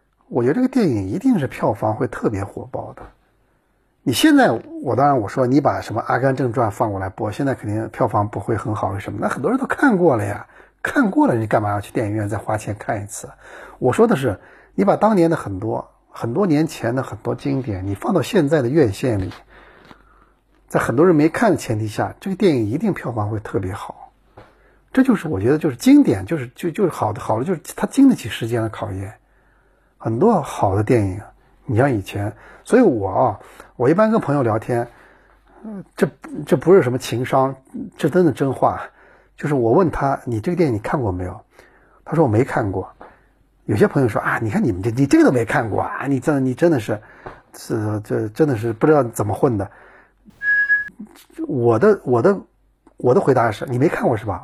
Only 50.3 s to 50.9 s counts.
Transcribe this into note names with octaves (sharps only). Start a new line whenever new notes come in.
G#6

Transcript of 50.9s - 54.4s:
我的我的。我的回答是：你没看过是吧？